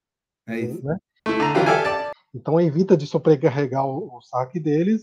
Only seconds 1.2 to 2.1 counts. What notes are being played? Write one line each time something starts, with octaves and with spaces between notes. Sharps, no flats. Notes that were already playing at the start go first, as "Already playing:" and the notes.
A3 E4
D3 A#5
E3 F#3 F4 G4
G4 A4 D5 E5 F5 G#5
D5 A5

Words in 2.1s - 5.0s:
Então evita de sobrecarregar o, o saque deles.